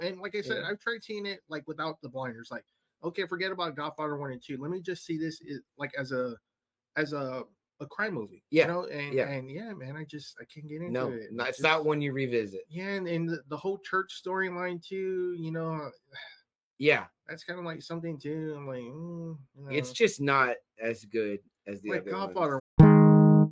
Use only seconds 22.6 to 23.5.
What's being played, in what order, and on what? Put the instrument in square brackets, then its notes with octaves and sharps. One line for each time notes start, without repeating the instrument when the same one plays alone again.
[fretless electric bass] D#3 G#3